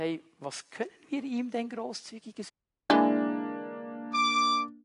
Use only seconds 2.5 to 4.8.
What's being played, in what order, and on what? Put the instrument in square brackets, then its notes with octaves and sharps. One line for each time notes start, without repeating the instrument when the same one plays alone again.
[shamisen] D3 E3 G#3 [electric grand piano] A#3 D4
[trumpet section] D6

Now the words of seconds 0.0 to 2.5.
hey, was können wir ihm denn Großzügiges